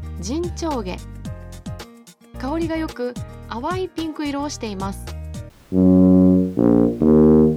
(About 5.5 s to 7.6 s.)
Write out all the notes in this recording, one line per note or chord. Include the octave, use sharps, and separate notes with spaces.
F#2
A#1
D#2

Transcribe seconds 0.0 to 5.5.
陣長下香りがよく淡いピンク色をしています。